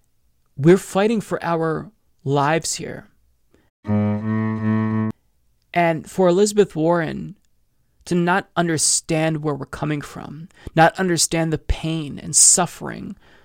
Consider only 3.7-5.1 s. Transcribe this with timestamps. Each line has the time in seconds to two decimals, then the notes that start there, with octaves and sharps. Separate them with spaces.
3.86 G#2
4.24 A2
4.62 A2